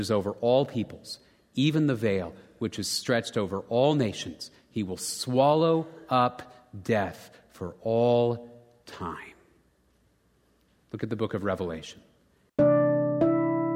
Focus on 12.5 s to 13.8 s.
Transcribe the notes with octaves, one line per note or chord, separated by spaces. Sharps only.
C3 E3 A3 D4 D5
E4 E5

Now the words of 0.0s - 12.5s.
is over all peoples, even the veil which is stretched over all nations. He will swallow up death for all time. Look at the book of Revelation.